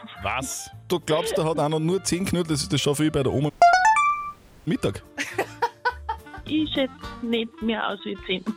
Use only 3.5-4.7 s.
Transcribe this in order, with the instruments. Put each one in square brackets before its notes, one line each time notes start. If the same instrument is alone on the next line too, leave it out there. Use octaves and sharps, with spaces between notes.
[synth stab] F5
F#5
A5
D6